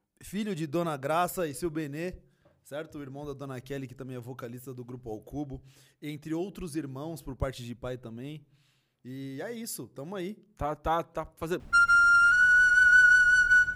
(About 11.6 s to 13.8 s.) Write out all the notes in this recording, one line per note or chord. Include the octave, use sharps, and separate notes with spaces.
F6
F6
F#6
F#6